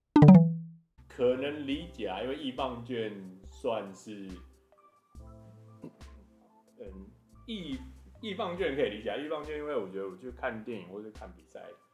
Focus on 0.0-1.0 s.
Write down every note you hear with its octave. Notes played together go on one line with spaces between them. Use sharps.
D4
D3
F#3
E3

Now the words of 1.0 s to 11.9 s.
可能理解啊，因为艺 FUN 券算是，嗯，艺 艺 FUN 券可以理解，艺 FUN 券因为我觉得我去看电影或者看比赛